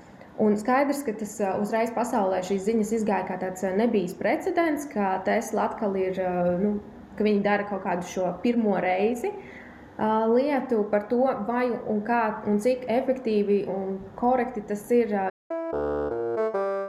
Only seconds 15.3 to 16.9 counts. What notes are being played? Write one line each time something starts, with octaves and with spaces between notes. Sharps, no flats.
E4
D2
A#2
A3
G3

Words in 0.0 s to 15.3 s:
Un skaidrs, ka tas uzreiz pasaulē šīs ziņas izgāja kā tāds nebijis precedents, ka Tesla atkal ir, nu, ka viņi dara kaut kādu šo pirmo reizi lietu par to, vai un kā un cik efektīvi un korekti tas ir.